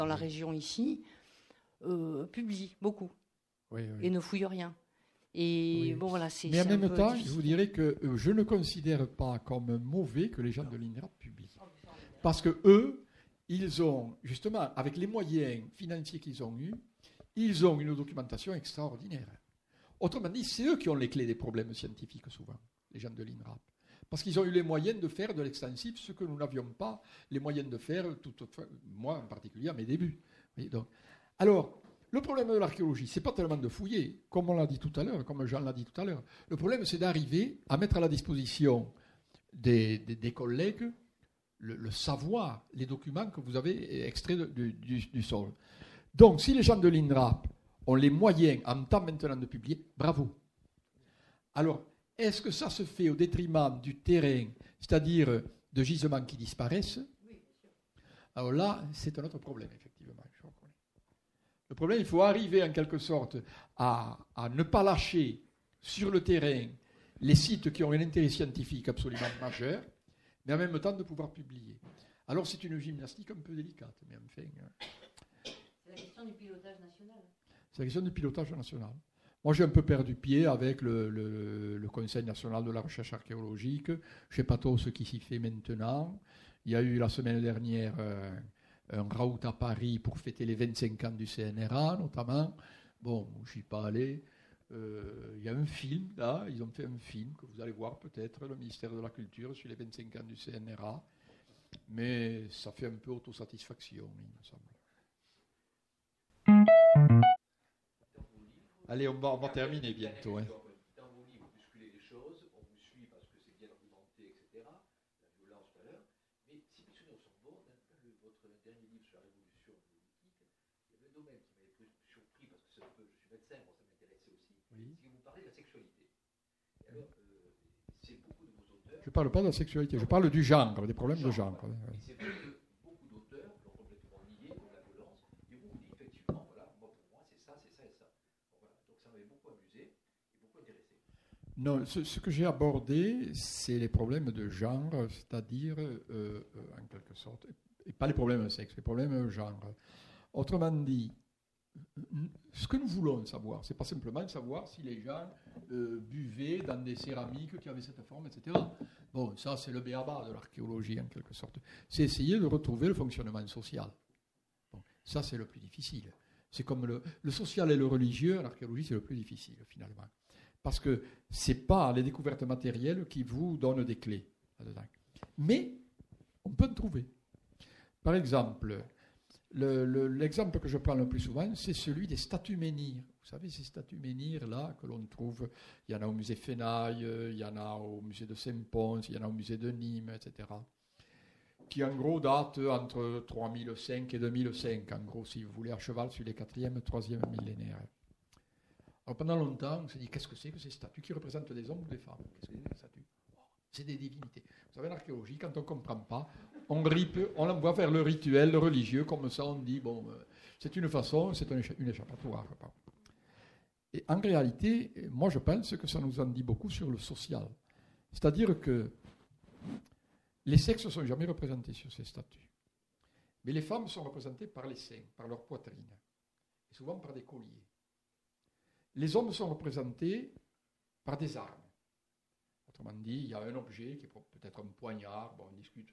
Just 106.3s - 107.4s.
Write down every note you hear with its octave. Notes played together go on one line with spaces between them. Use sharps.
G#3
E5
D3
A#2
F#5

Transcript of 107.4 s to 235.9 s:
Allez, on va, on va terminer bientôt. Hein. Dans vos livres, vous bousculez les choses, on vous suit parce que c'est bien argumenté, etc. La violence tout à l'heure. Mais si mes souvenirs sont bons, votre dernier livre sur la révolution politique, il y avait un domaine qui m'avait surpris parce que peu, je suis médecin, moi ça m'intéressait aussi. Oui. Si vous parlez de la sexualité. alors, euh, c'est beaucoup de vos auteurs. Je ne parle pas de la sexualité, je parle du genre, des problèmes de genre. C'est vrai que beaucoup d'auteurs l'ont complètement nié comme la violence. Et vous, vous dites effectivement, voilà, moi pour moi c'est ça, c'est ça et ça. Donc ça m'avait beaucoup amusé et beaucoup intéressé. Non, ce, que j'ai abordé, c'est les problèmes de genre, c'est-à-dire, euh, en quelque sorte, et pas les problèmes de sexe, les problèmes de genre. Autrement dit, ce que nous voulons savoir, c'est pas simplement savoir si les gens euh, buvaient dans des céramiques qui avaient cette forme, etc. Bon, ça c'est le béaba de l'archéologie en quelque sorte. C'est essayer de retrouver le fonctionnement social. Bon, ça c'est le plus difficile. C'est comme le, social et le religieux, l'archéologie c'est le plus difficile finalement. Parce que c'est pas les découvertes matérielles qui vous donnent des clés. Mais on peut en trouver. Par exemple, l'exemple que je prends le plus souvent, c'est celui des statues menhirs. Vous savez, ces statues menhirs-là que l'on trouve, il y en a au musée Fenaille, il y en a au musée de Saint-Pons, il y en a au musée de Nîmes, etc. Qui en gros datent entre 3005 et 2005, en gros, si vous voulez, à cheval sur les 4e et 3e millénaires. Alors pendant longtemps, on s'est dit, qu'est-ce que c'est que ces statues qui représentent des hommes ou des femmes? Qu'est-ce que c'est ces statues? C'est des divinités. Vous savez, l'archéologie, quand on ne comprend pas, on ripe, on envoie faire le rituel religieux, comme ça on dit, bon, euh, c'est une façon, c'est une échappatoire. Et en réalité, moi je pense que ça nous en dit beaucoup sur le social. C'est-à-dire que les sexes ne sont jamais représentés sur ces statues. Mais les femmes sont représentées par les seins, par leur poitrine, et souvent par des colliers. Les hommes sont représentés par des armes. Autrement dit, il y a un objet qui est peut-être un poignard, bon, on discute